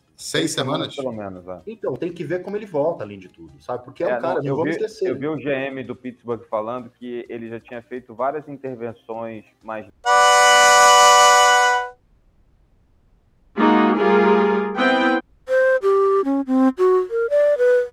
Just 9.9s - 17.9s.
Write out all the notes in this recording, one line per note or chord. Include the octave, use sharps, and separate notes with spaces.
B4 D5 F#5
G#3 A#3 D#4 F4 F#4
G3 A3 F4 G#4 A#4
B3 C4 E4 B4 G5
C5
G4
C#4
C4
F#4
A#4
D5
B4